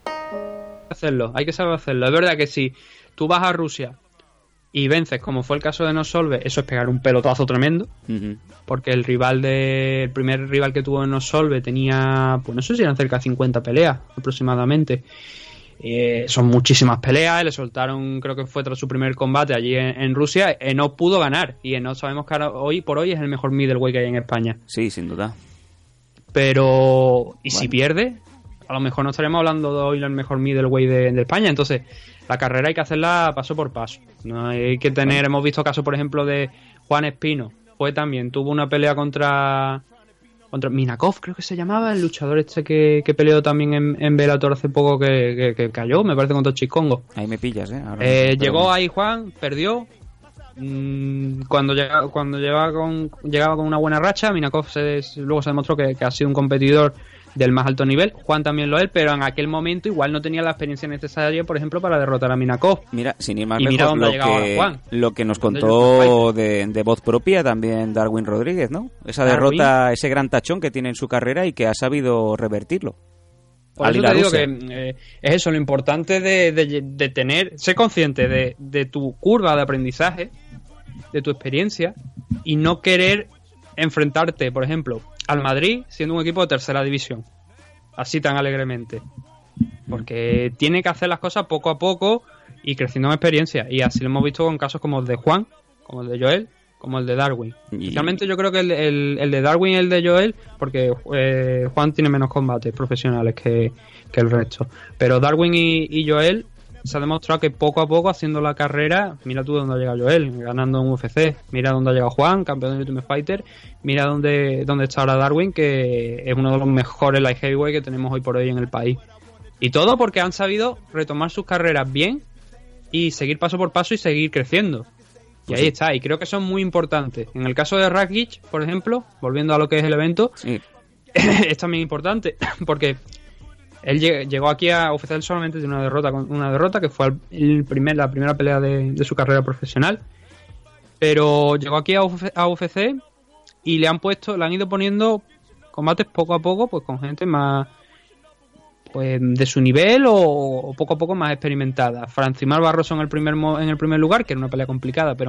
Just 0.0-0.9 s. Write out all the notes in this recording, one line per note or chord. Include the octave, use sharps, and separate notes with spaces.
D#4
G#3 D5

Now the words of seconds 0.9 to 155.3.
hacerlo, hay que saber hacerlo. Es verdad que si tú vas a Rusia y vences, como fue el caso de No Solve, eso es pegar un pelotazo tremendo. Porque el rival de. El primer rival que tuvo en No Solve tenía. Pues no sé si eran cerca de 50 peleas aproximadamente. Eh, son muchísimas peleas. Le soltaron, creo que fue tras su primer combate allí en, en Rusia. no pudo ganar. Y no sabemos que ahora, hoy por hoy es el mejor middleweight que hay en España. Sí, sin duda. Pero. ¿Y si pierde? A lo mejor no estaríamos hablando de hoy el mejor middleweight de, de España. Entonces, la carrera hay que hacerla paso por paso. No hay que tener. Hemos visto casos, por ejemplo, de Juan Espino. Fue también, tuvo una pelea contra. Contra Minakov, creo que se llamaba, el luchador este que, que peleó también en, en Bellator hace poco que, que- que cayó, me parece, contra Chicongo. Ahí me pillas, ¿eh? Ahora Eh, llegó ahí Juan, perdió. Mm, cuando llega, cuando llegaba con, llegaba con una buena racha, Minakov se- luego se demostró que, que ha sido un competidor del más alto nivel. Juan también lo es, pero en aquel momento igual no tenía la experiencia necesaria, por ejemplo, para derrotar a Minakov. Mira, sin ir más lejos, dónde lo que, Juan. lo que nos contó de, de voz propia también Darwin Rodríguez, ¿no? Esa Darwin. derrota, ese gran tachón que tiene en su carrera y que ha sabido revertirlo. Por eso te digo que eh, es eso, lo importante de, de- de tener, ser consciente de, de tu curva de aprendizaje, de tu experiencia, y no querer enfrentarte, por ejemplo, al Madrid siendo un equipo de tercera división, así tan alegremente. Porque tiene que hacer las cosas poco a poco y creciendo en experiencia. Y así lo hemos visto con casos como el de Juan, como el de Joel, como el de Darwin. Especialmente yo creo que el, el- el de Darwin y el de Joel, porque eh, Juan tiene menos combates profesionales que, que el resto. Pero Darwin y, y Joel se ha demostrado que poco a poco haciendo la carrera, mira tú dónde ha llegado Joel, ganando en UFC, mira dónde ha llegado Juan, campeón de Ultimate Fighter, mira dónde, dónde está ahora Darwin, que es uno de los mejores light heavyweight que tenemos hoy por hoy en el país. Y todo porque han sabido retomar sus carreras bien y seguir paso por paso y seguir creciendo. Y ahí está, y creo que son muy importantes. En el caso de Rakic, por ejemplo, volviendo a lo que es el evento, es también importante, porque él lleg- llegó aquí a UFC solamente de una derrota, con- una derrota que fue al- el primer, la primera pelea de, su carrera profesional. Pero llegó aquí a UFC, y le han puesto, le han ido poniendo combates poco a poco, pues con gente más pues de su nivel o, poco a poco más experimentada. Francimar Barroso en el primer en el primer lugar, que era una pelea complicada, pero